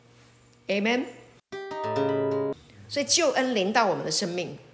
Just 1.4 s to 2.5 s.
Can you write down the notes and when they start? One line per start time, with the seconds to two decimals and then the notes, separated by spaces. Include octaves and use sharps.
1.52 G4
1.71 D#4
1.84 A2
1.96 C#3
2.09 B5
2.31 G#3